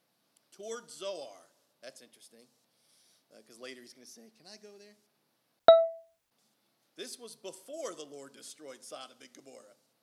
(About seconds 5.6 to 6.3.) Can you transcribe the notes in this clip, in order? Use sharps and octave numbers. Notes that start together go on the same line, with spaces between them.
E5